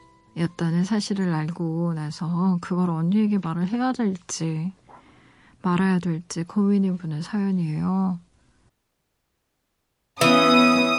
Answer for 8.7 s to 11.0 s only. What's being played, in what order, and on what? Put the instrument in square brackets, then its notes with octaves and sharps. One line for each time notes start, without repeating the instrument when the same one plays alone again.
[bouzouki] E3 [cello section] B3 C#4 [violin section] D#6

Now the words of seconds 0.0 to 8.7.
였다는 사실을 알고 나서 그걸 언니에게 말을 해야 될지 말아야 될지 고민이 분의 사연이에요.